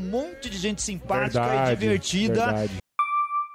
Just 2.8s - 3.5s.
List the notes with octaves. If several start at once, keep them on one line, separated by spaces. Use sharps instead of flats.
D6